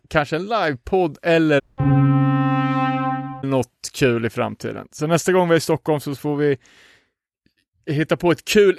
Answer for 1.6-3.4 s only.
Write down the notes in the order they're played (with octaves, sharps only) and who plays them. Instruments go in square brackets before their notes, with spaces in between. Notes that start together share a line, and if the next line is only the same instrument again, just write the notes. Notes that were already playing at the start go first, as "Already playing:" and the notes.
[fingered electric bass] C#3 [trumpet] C4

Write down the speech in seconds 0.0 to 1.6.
kanske en livepodd eller